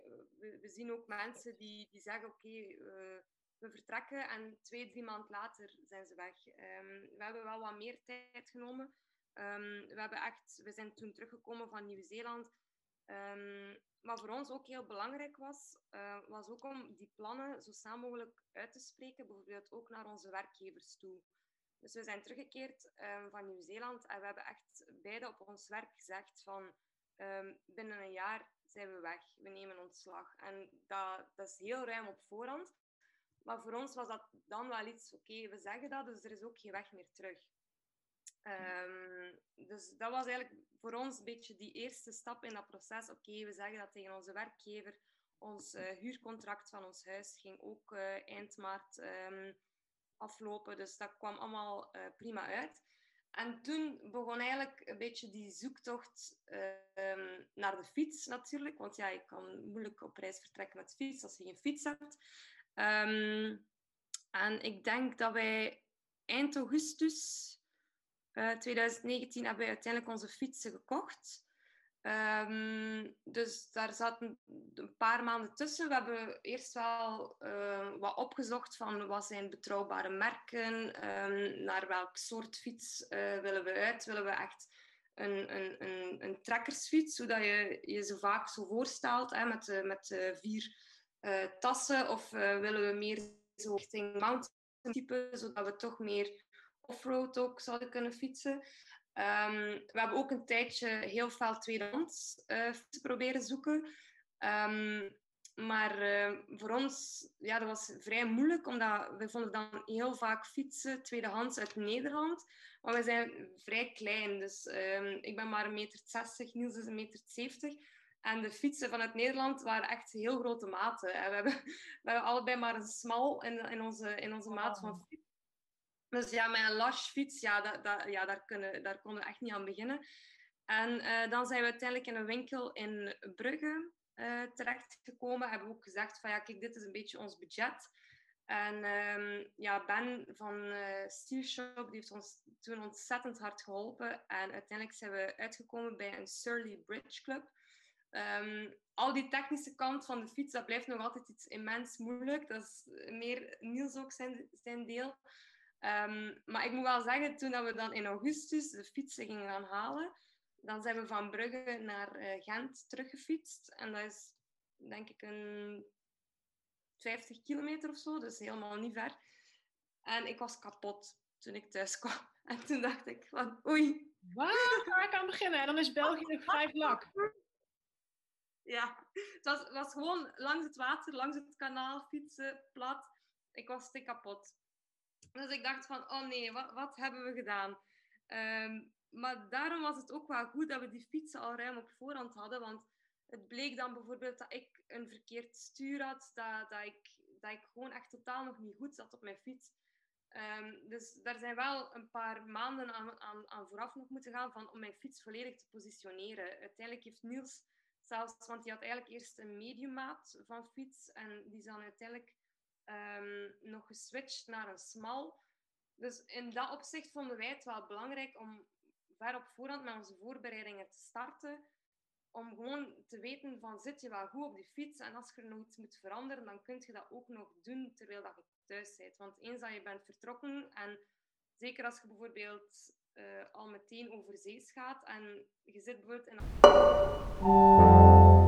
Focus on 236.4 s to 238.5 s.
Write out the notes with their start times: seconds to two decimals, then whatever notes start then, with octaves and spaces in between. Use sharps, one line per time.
236.64 D5
237.43 G3 F#5 A5
237.77 F2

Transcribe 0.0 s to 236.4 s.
we, zien ook mensen die, die zeggen oké, uh, we vertrekken en twee, drie maanden later zijn ze weg. Um, we hebben wel wat meer tijd genomen. Um, we, hebben echt, we zijn toen teruggekomen van Nieuw-Zeeland. Um, wat voor ons ook heel belangrijk was, uh, was ook om die plannen zo snel mogelijk uit te spreken, bijvoorbeeld ook naar onze werkgevers toe. Dus we zijn teruggekeerd um, van Nieuw-Zeeland en we hebben echt beide op ons werk gezegd van um, binnen een jaar zijn we weg, we nemen ontslag. En dat, dat is heel ruim op voorhand. Maar voor ons was dat dan wel iets, oké, we zeggen dat, dus er is ook geen weg meer terug. Um, dus dat was eigenlijk voor ons een beetje die eerste stap in dat proces. Oké, we zeggen dat tegen onze werkgever. Ons uh, huurcontract van ons huis ging ook uh, eind maart um, aflopen. Dus dat kwam allemaal uh, prima uit. En toen begon eigenlijk een beetje die zoektocht um, naar de fiets natuurlijk. Want ja, je kan moeilijk op reis vertrekken met fiets als je geen fiets hebt. En ik denk dat wij eind augustus uh, eh, 2019 hebben wij uiteindelijk onze fietsen gekocht. Um, dus daar zaten een paar maanden tussen. We hebben eerst wel uh, wat opgezocht van wat zijn betrouwbare merken, um, naar welk soort fiets uh, willen we uit. Willen we echt een, een, een, een trekkersfiets, zodat je je ze vaak zo voorstelt, hè, met, met vier tassen, of willen we meer zo richting mountain type, zodat we toch meer offroad ook zouden kunnen fietsen. Um, we hebben ook een tijdje heel veel tweedehands uh, fietsen proberen zoeken. Um, maar uh, voor ons, ja, dat was vrij moeilijk, omdat we vonden dan heel vaak fietsen tweedehands uit Nederland. Maar we zijn vrij klein, dus um, ik ben maar 1,60 meter, Niels is 1,70 meter. En de fietsen vanuit Nederland waren echt heel grote maten. En we, hebben, we hebben allebei maar een smal in, in, onze, in onze maat van fiets. Dus ja, met een Lash fiets, ja, dat, dat, ja daar, kunnen, daar konden we echt niet aan beginnen. En uh, dan zijn we uiteindelijk in een winkel in Brugge uh, terechtgekomen. Hebben we ook gezegd van ja, kijk, dit is een beetje ons budget. En um, ja, Ben van uh, Steel Shop die heeft ons toen ontzettend hard geholpen. En uiteindelijk zijn we uitgekomen bij een Surly Bridge Club. Um, al die technische kant van de fiets, dat blijft nog altijd iets immens moeilijk. Dat is meer Niels ook zijn, zijn deel. Um, maar ik moet wel zeggen, toen we dan in augustus de fietsen gingen gaan halen, dan zijn we van Brugge naar uh, Gent teruggefietst. En dat is denk ik een 50 kilometer of zo, dus helemaal niet ver. En ik was kapot toen ik thuis kwam. En toen dacht ik van, oei. Waar ga ik aan beginnen? En dan is België vijf lak. Ja, het was, was gewoon langs het water, langs het kanaal fietsen, plat. Ik was te kapot. Dus ik dacht van, oh nee, wat, wat hebben we gedaan? Um, maar daarom was het ook wel goed dat we die fietsen al ruim op voorhand hadden. Want het bleek dan bijvoorbeeld dat ik een verkeerd stuur had. Dat, dat, ik, dat ik gewoon echt totaal nog niet goed zat op mijn fiets. Um, dus daar zijn wel een paar maanden aan, aan, aan, vooraf nog moeten gaan van, om mijn fiets volledig te positioneren. Uiteindelijk heeft Niels zelfs, want hij had eigenlijk eerst een mediummaat van fiets. En die is dan uiteindelijk um, nog geswitcht naar een smal. Dus in dat opzicht vonden wij het wel belangrijk om ver op voorhand met onze voorbereidingen te starten. om gewoon te weten van zit je wel goed op die fiets en als er nog iets moet veranderen, dan kun je dat ook nog doen terwijl je thuis bent. Want eens dat je bent vertrokken en zeker als je bijvoorbeeld uh, al meteen over zee gaat en je zit bijvoorbeeld in